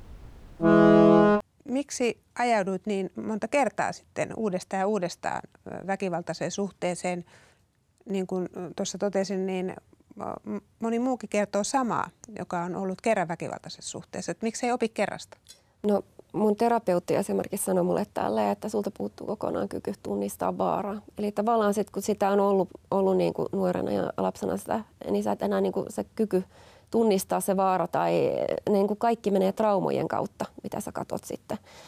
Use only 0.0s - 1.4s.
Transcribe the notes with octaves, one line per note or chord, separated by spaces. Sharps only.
E3 G#3